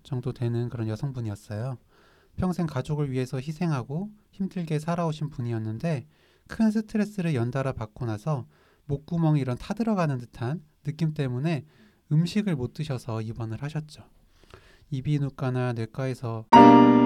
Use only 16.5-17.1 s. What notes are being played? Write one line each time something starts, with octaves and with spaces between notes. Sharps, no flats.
B2 G3 A#3 D4 A#5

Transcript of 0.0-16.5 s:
정도 되는 그런 여성분이었어요. 평생 가족을 위해서 희생하고 힘들게 살아오신 분이었는데 큰 스트레스를 연달아 받고 나서 목구멍이 이런 타들어가는 듯한 느낌 때문에 음식을 못 드셔서 입원을 하셨죠. 이비인후과나 뇌과에서